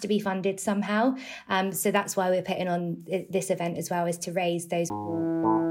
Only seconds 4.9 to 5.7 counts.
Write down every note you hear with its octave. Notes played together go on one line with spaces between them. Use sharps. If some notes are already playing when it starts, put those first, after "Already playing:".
Already playing: G#2
E3
A2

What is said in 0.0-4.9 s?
to be funded somehow. Um, so that's why we're putting on this event as well, is to raise those